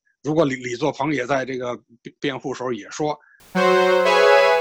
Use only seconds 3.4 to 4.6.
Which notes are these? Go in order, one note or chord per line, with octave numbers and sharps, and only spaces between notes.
F#3 F#4 C5
G#4 B4 C#5 E5 G#5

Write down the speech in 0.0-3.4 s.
如果李李作鹏也在这个辩辩护时候也说，